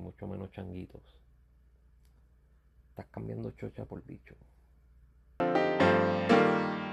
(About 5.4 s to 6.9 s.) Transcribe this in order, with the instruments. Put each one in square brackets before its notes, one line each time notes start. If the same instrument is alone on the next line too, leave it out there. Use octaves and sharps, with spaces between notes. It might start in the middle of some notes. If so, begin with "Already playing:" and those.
Already playing: [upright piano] D3 F3 C4 F4 A4
D#4 G4
G2 F3 A3 C4
D#3 G3 A#3 F4 A4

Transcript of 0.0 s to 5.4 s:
mucho menos changuitos Estás cambiando chocha por bicho.